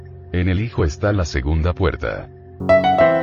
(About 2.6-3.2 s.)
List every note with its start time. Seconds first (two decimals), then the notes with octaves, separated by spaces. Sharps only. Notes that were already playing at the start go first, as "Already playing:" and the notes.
Already playing: F#2 C#3 F#3
2.69 E5
2.84 F#5
2.98 E3 C4 E5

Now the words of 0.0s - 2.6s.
En el Hijo está la segunda puerta.